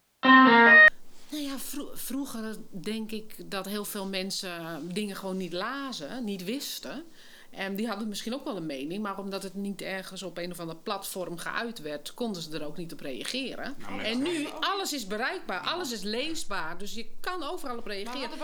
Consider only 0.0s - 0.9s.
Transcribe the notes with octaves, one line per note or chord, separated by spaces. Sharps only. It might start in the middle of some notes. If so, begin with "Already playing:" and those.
C4
A#3
D#5